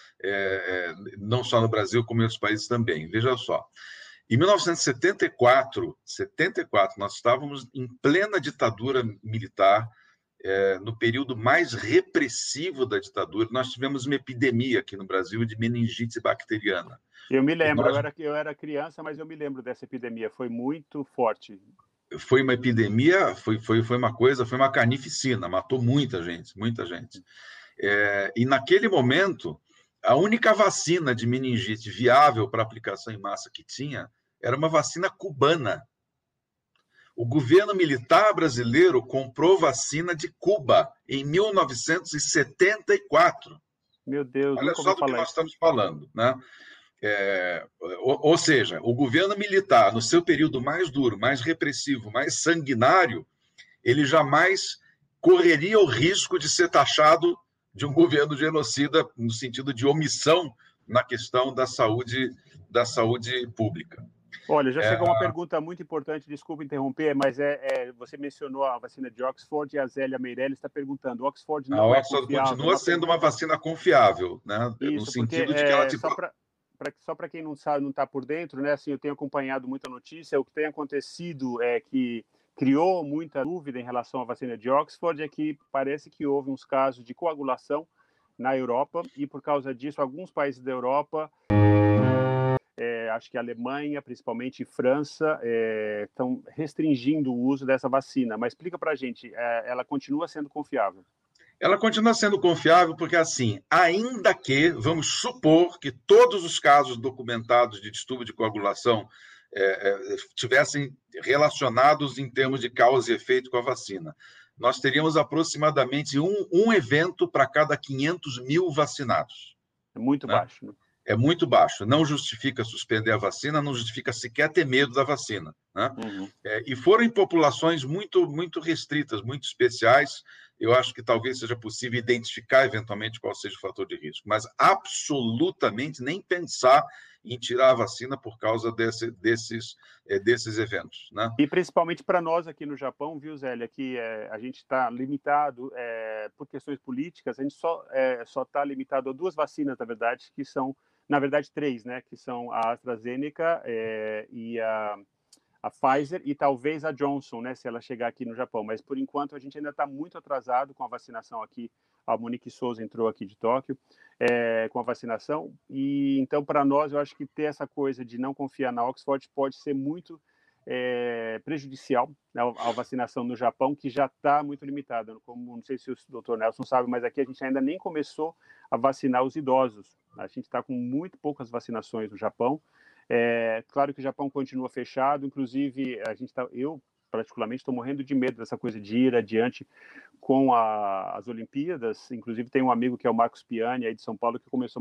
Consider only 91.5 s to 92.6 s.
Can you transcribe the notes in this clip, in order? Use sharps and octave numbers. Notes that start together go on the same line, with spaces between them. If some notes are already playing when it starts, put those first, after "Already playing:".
Already playing: G#2
C3